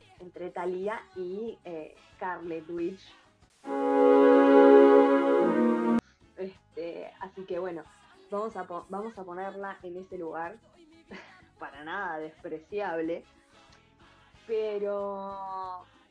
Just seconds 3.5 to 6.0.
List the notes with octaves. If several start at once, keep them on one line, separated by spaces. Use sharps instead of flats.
C#4 F4 G#4 B4
F3 A#3 D#4